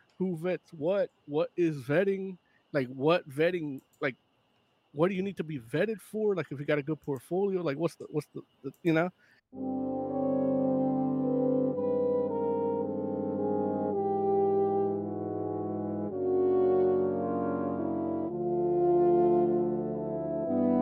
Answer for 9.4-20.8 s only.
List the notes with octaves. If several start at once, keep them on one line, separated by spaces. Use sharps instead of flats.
G1 G2 D3 G3 C4
C#5
C5
B4
G2 D#3 G#3 C4 B4
A#4
A4
G#4
G#2 E3 G#3 G4
F#4
F#2 C#3 F#3 A#3 D4 F#4
F4
E4
D2 D3 F3 A3 F4
E4
G2 E3 G3 B3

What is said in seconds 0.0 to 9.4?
Who vets what? What is vetting? Like what vetting like what do you need to be vetted for? Like if you got a good portfolio like what's the what's the, the you know?